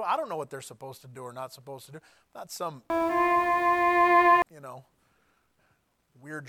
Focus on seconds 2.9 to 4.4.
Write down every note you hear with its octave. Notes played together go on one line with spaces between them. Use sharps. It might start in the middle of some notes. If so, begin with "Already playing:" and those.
Already playing: E4
F4